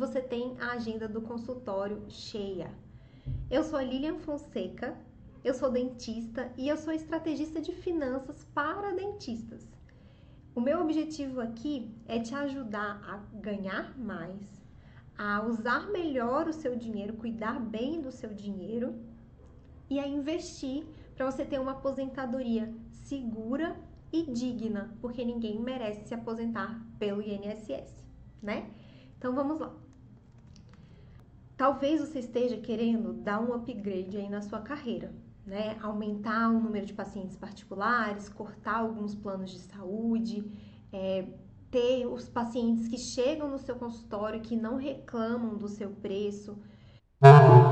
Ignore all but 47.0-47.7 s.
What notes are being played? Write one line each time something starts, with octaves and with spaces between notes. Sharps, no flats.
C#3
D3
C3
B2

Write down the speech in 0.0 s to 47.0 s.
você tem a agenda do consultório cheia. Eu sou a Lilian Fonseca, eu sou dentista e eu sou estrategista de finanças para dentistas. O meu objetivo aqui é te ajudar a ganhar mais, a usar melhor o seu dinheiro, cuidar bem do seu dinheiro e a investir para você ter uma aposentadoria segura e digna, porque ninguém merece se aposentar pelo INSS, né? Então vamos lá. Talvez você esteja querendo dar um upgrade aí na sua carreira, né? Aumentar o número de pacientes particulares, cortar alguns planos de saúde, é, ter os pacientes que chegam no seu consultório que não reclamam do seu preço.